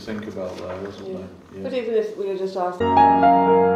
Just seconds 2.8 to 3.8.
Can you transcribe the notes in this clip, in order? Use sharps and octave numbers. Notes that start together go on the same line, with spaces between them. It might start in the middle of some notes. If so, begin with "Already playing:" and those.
Already playing: F#2 A#3 A#5
G#5
F5
A#4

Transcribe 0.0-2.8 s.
think about there, isn't yeah. there? Yeah. But even if we just asked